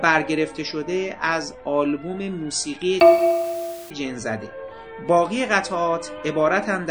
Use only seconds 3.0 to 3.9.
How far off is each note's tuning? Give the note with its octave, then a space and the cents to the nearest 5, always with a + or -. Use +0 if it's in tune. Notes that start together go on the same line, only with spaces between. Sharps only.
F4 +0 E5 +20